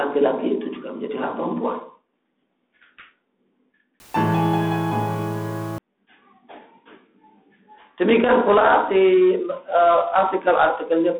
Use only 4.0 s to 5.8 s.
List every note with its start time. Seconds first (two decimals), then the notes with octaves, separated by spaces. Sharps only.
4.14 A2 E3 G#3 A5
4.34 G#5
4.53 G#5
4.72 G#5
4.91 A2 E3 G#3 G#5